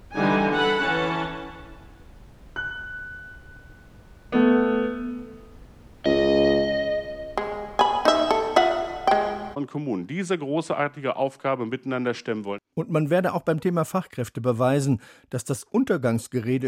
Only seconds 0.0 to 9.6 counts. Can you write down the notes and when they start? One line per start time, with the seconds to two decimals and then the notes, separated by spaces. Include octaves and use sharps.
0.14 D3 E3 G3 D#4 G#5
0.52 A4 F#5 B5
0.81 E3 C#4 A5
2.56 F#6
4.32 A3 B3
6.06 C#2 D#5
7.37 G#3
7.79 G#5 B5
8.05 D#4 E5
8.31 A4
8.56 F4 E5 F#5
9.07 G#3 G5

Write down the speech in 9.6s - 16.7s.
und Kommunen diese großartige Aufgabe miteinander stemmen wollen. Und man werde auch beim Thema Fachkräfte beweisen, dass das Untergangsgerede